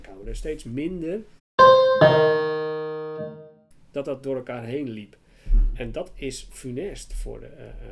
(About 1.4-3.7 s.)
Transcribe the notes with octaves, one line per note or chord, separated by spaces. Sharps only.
C5
D#3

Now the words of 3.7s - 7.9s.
dat dat door elkaar heen liep. En dat is funest voor de, eh, eh,